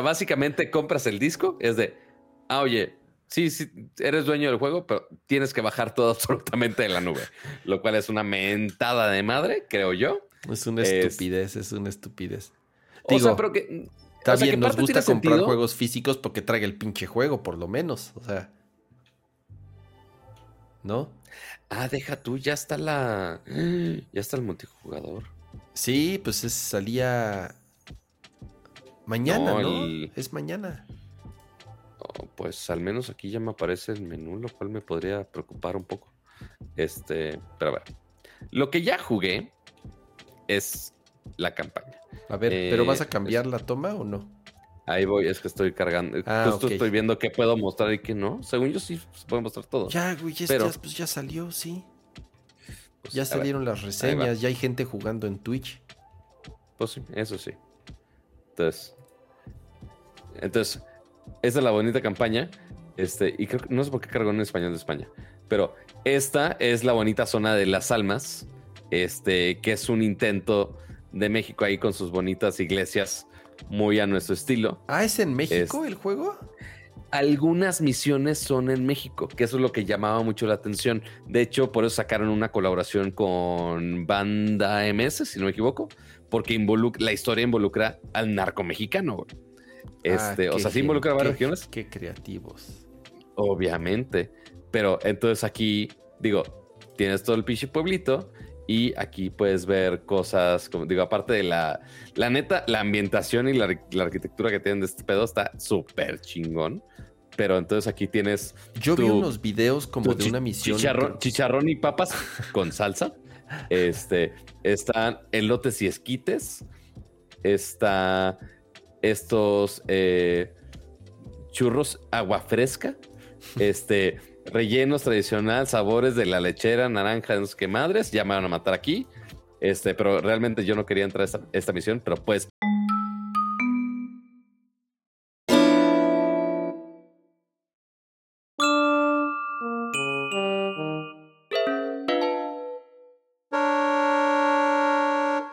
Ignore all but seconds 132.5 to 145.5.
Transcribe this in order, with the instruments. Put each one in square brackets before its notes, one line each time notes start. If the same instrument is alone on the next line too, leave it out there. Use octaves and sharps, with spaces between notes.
[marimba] G#3
E6
D#6
B3
[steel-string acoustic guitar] F3 B3 C#4 D4 E4
[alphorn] D4 [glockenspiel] D6 F6 E7
[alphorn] A#3
[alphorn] C#3 [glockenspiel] D#7 F#7
[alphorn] G3 [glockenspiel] F7
[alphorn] D#3
[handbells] G#4 A#4 C5 E5
C#4
D4 F4 B4 D#5 F5
B4 A5
[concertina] D4 A#4 C#5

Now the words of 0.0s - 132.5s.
básicamente compras el disco, es de, ah, oye, sí, sí, eres dueño del juego, pero tienes que bajar todo absolutamente de la nube, lo cual es una mentada de madre, creo yo. Es una Es- estupidez, es una estupidez. o sea, pero que... Está o sea, que bien, nos gusta comprar sentido. juegos físicos porque traiga el pinche juego, por lo menos. O sea. ¿No? Ah, deja tú, ya está la... Ya está el multijugador. Sí, pues es- salía mañana, No, ¿no? el- Es mañana. Oh, pues al menos aquí ya me aparece el menú, lo cual me podría preocupar un poco. Este, pero a ver. Lo que ya jugué es la campaña. A ver, Eh, ¿pero vas a cambiar la toma o no? Ahí voy, es que estoy cargando. Ah, Justo estoy viendo qué puedo mostrar y qué no. Según yo sí se puede mostrar todo. Ya, güey, ya, Pero- ya- pues ya salió, sí. Pues, Ya ver, salieron las reseñas, ya hay gente jugando en Twitch. Pues sí, eso sí. Entonces, entonces, esa es la bonita campaña. Este, y creo que no sé por qué cargó en español de España, pero esta es la bonita zona de las almas, este, que es un intento de México ahí con sus bonitas iglesias muy a nuestro estilo. Ah, ¿es en México Es- el juego? Algunas misiones son en México, que eso es lo que llamaba mucho la atención. De hecho, por eso sacaron una colaboración con Banda MS, si no me equivoco, porque involuc- la historia involucra al narco mexicano. güey. Este, Ah, o qué sea, sí involucra a varias regiones, Qué creativos. obviamente. Pero entonces aquí, digo, tienes todo el pinche pueblito y aquí puedes ver cosas, como digo, aparte de la, la neta, la ambientación y la, la arquitectura que tienen de este pedo está súper chingón. Pero entonces aquí tienes Yo vi unos videos como de una misión. Chicharrón, chicharrón y papas con salsa. Este, están elotes y esquites. Está estos eh, churros agua fresca. Este, rellenos tradicional, sabores de la lechera, naranja, no sé qué madres. Ya me van a matar aquí. Este, pero realmente yo no quería entrar a esta, esta misión, pero puedes